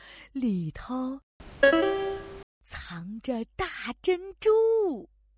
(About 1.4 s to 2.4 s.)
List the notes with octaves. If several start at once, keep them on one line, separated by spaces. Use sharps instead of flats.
C#5
E4
G4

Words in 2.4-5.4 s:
藏着大珍珠，